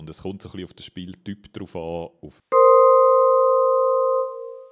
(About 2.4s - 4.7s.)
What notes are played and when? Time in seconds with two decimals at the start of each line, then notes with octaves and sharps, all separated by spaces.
2.52 A#4 C5 C6 D#6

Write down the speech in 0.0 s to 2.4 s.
Und es kommt so ein bisschen auf den Spieltyp darauf an, auf